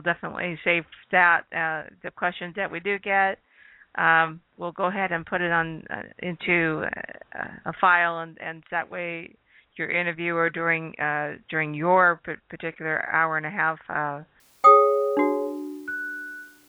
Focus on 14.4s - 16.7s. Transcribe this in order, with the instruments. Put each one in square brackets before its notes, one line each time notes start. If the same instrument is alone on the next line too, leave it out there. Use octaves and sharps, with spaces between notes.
[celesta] G#4 C#5 [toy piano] G5 D#6
[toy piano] D4 F#4
[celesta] F#6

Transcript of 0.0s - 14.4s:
definitely save that uh, the questions that we do get. Um, we'll go ahead and put it on uh, into uh, a file, and, and that way your interviewer during uh, during your p- particular hour and a half uh,